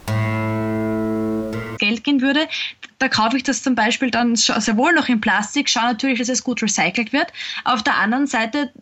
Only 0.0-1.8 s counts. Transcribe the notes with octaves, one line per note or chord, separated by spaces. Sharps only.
A2
A#2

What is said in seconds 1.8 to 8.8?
Geld gehen würde. Da kaufe ich das zum Beispiel dann sehr wohl noch in Plastik, schaue natürlich, dass es gut recycelt wird. Auf der anderen Seite